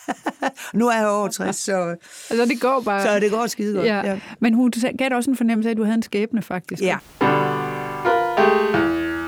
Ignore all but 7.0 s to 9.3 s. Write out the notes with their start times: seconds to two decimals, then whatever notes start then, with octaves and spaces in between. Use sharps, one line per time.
7.21 B2 D3 G3
8.05 F4 A#4 B4
8.37 G#3 A3 G4
8.74 E2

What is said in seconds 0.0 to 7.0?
nu er jeg over 60, så, altså, det går bare. så det går skide godt. Ja. Ja. Men hun gav også en fornemmelse af, at du havde en skæbne faktisk, ja, og